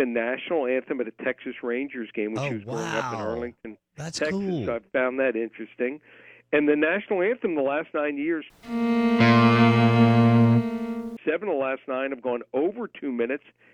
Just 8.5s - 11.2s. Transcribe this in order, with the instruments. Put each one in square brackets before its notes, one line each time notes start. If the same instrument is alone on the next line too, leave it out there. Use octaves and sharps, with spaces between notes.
[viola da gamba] A3 A#3
[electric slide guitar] A#2